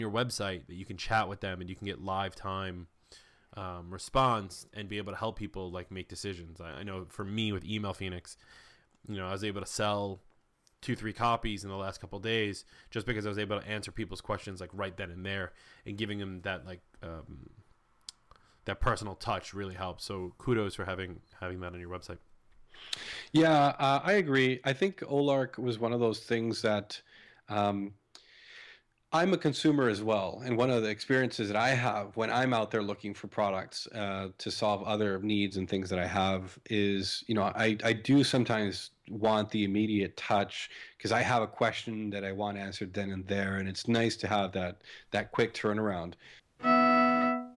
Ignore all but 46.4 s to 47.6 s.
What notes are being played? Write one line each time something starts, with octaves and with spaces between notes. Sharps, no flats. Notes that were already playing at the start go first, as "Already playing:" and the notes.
B3 E5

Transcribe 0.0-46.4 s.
your website, that you can chat with them and you can get live time um, response and be able to help people like make decisions. I, I, know for me with Email Phoenix, you know, I was able to sell two three copies in the last couple days just because I was able to answer people's questions like right then and there and giving them that like um, that personal touch really helps. So kudos for having having that on your website. Yeah, uh, I agree. I think Olark was one of those things that. Um, I'm a consumer as well, and one of the experiences that I have when I'm out there looking for products uh, to solve other needs and things that I have is, you know, I, I do sometimes want the immediate touch because I have a question that I want answered then and there, and it's nice to have that that quick turnaround.